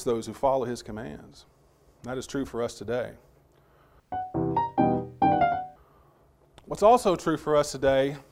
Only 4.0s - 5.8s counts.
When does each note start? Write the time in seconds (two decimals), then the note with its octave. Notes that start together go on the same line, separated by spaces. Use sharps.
4.12 F#5
4.34 E2 C3 E3
4.56 A#5
4.78 E2 B2 G3 B3 D#4 G5
5.22 G1 G2 D#3 G5
5.32 F#5
5.41 F5
5.52 F#5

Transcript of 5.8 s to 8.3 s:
What's also true for us today